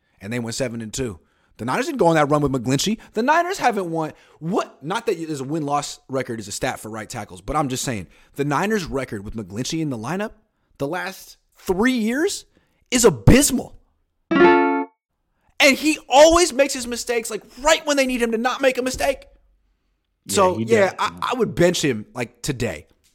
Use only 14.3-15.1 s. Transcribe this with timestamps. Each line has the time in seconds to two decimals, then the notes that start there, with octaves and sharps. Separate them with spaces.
14.31 E4
14.35 C#4
14.40 F4
14.44 A4